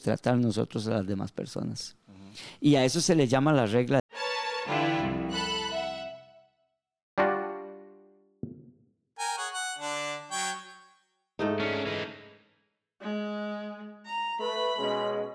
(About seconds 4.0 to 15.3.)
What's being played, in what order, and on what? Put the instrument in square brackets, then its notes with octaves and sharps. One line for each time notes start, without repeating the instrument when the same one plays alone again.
[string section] A#4 B4 C#5 A5
D3 E3 G3 D4 E4 F4
C2 F2
A4 B5 F#6
E5 F#5
[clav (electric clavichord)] G3 D4 F4 F#4
[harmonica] A#4 G5 G#5
G#4 C#5 F#5
F#5
D3 D4
F#3 C#5 G5
[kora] G#2 A3 D#4
[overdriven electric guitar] C#4 D4
E3 D#4
[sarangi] G#3
A#5
[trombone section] A3 B4 [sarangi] B5
[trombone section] B2 G#3 C#4